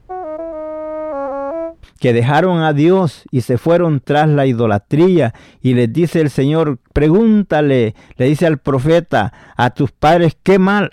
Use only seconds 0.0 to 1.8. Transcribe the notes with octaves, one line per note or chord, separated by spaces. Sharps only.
F#4
D#4
E4
D#4
C#4
C4
C#4
E4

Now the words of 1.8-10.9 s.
que dejaron a Dios y se fueron tras la idolatría. Y les dice el Señor, pregúntale, le dice al profeta, a tus padres, ¿qué mal